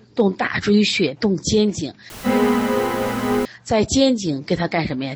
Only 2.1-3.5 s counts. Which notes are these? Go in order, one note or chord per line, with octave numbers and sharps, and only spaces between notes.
A#2 G#3 B3 C4 B5